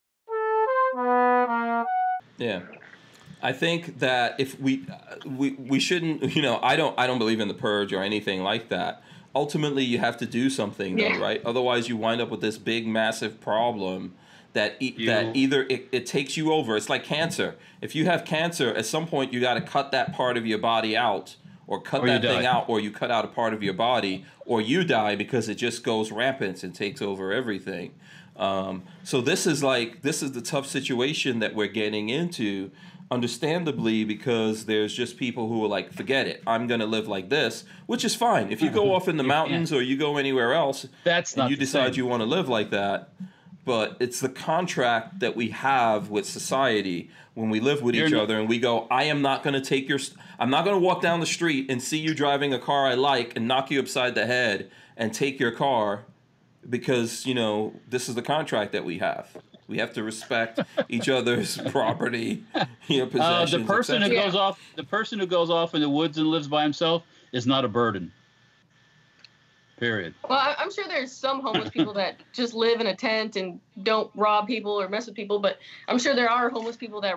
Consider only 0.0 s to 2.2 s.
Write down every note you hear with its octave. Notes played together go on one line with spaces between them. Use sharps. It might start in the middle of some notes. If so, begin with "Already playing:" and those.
A4
C5
B3
A#3
F#5